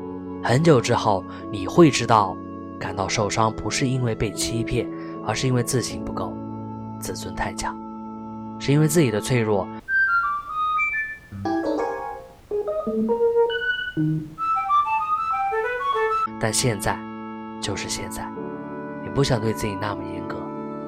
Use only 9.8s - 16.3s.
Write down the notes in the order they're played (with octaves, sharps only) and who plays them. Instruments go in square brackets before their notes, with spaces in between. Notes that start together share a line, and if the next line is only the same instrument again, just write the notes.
[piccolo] G6
F6
D6
D#6
D7
A6
[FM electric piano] G2
E4 G4 G5 G#5 G#6
D4 D#4 A4 B4 C#5 E5
G4 A#4 C5 F5 G#5 C#6
[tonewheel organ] G#4
D#5
A3
A#4
F#6
D#3
[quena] E6
G5
D6
A5
D#6
E6
G5
A4
B4
C#6
A4
E6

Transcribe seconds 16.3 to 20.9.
但现在，就是现在，你不想对自己那么严格。